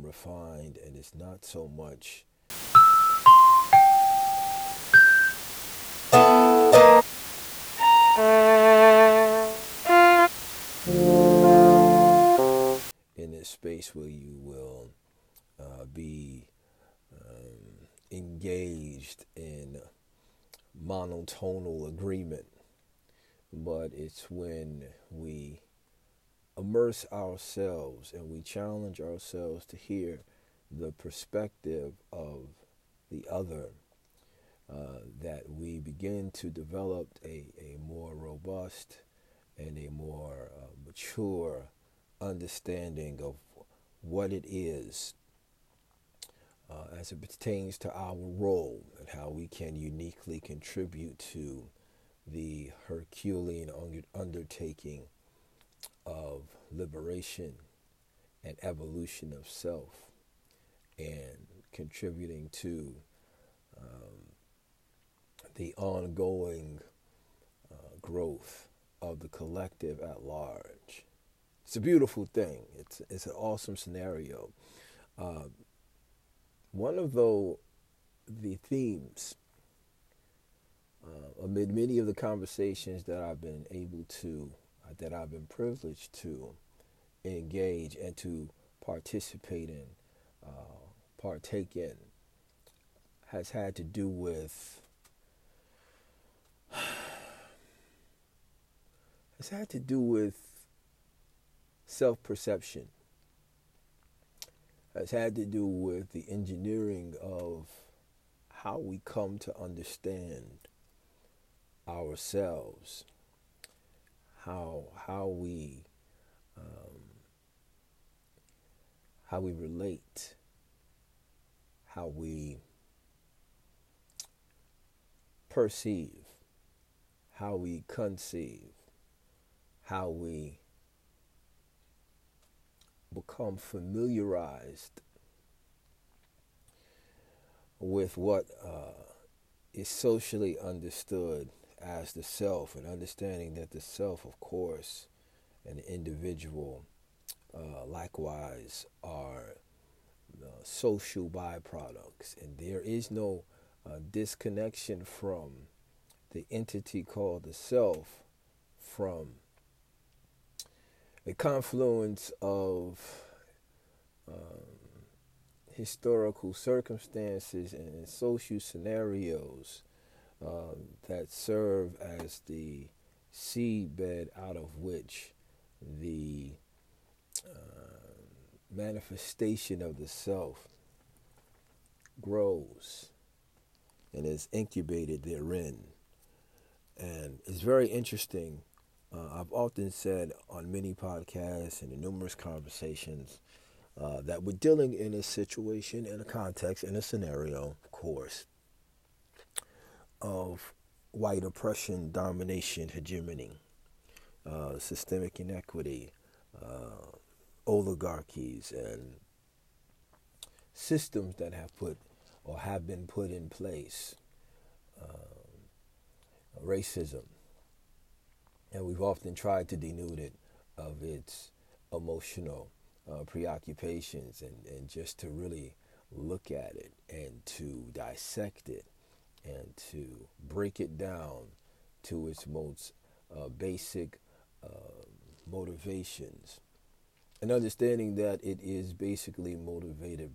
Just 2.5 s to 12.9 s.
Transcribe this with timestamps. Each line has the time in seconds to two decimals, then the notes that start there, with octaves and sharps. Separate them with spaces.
2.75 E6
3.26 C6
3.73 G5
4.94 G6
6.12 A3 B3 E4 A4
6.72 A#3 B4 D#5 A5
7.80 A#5
8.20 A3
9.88 F4
10.87 D2 F3
11.44 F4
12.38 C3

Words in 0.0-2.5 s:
refined. And it's not so much